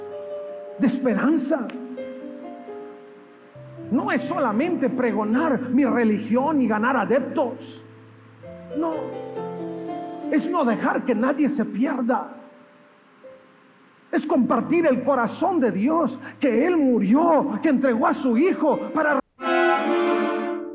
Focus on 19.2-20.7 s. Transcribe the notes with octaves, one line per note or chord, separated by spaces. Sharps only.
C4 F4 E5 F#5 G#5
A3 D4 D#4 F4